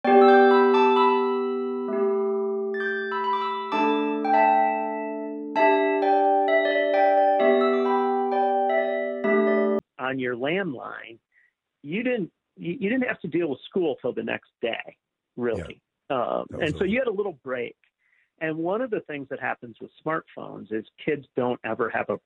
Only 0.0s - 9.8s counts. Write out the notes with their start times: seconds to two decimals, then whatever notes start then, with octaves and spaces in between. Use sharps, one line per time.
0.04 B3 G4 D5 G5
0.21 E6
0.28 D6 G6
0.51 B5 E6
0.74 A5 D6
0.96 B5 E6
1.88 A3 G4
2.74 A6
2.80 D6 G6
3.11 B5 E6
3.24 B5
3.33 D6
3.41 B5 E6
3.72 A3 D4 A4 A5 D6
4.25 G5
4.33 E5 A5
5.56 D4 G4 E5 A5
6.02 D5 G5
6.48 E5
6.65 D5
6.71 E5
6.93 D5 G5
7.17 D5
7.39 B3 G4 E5
7.61 E6
7.73 D6
7.85 G5 B5
8.32 D5 G5
8.70 E5
8.78 D5
9.24 A3 D4 G4 E5
9.47 D5